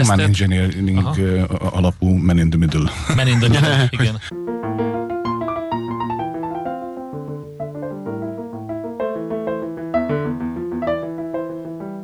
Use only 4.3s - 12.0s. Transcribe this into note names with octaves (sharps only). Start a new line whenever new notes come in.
F3
A#3
A2
A#3
F4
F4
A#2 C6
E4
D6
E4
A#2 A#5
A#2 C6
A#2 A#5
A5
E3 G5
E3
A5
F4 G5
C4 F5
F4
C4
D3
D3
D3
D3 E5
D4
C5
G3
A2 A#4
E4
A#3
A2
E4
A#3
A3 C5
E3
A3
E3 C5
E3
E3
E2 E5
D3
E2
E2
F3
E2
E5
E3 D5
E3
E4
E3 C5
E3
E3
G3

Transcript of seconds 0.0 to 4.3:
Ez a human engineering Aha. alapú man in the middle. Man in the middle, igen.